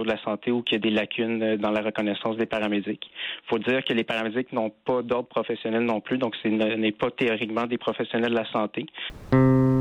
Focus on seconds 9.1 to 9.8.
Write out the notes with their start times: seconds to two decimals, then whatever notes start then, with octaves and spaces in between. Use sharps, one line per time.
9.32 C3